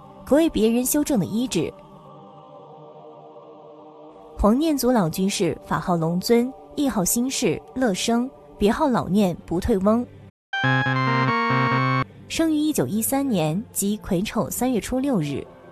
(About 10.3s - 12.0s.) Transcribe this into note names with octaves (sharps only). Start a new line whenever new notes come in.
G5
C3 G#5
C3
C6
A#3
A#3 C#6
C3
C3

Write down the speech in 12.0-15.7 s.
生于一九一三年，即癸丑三月初六日。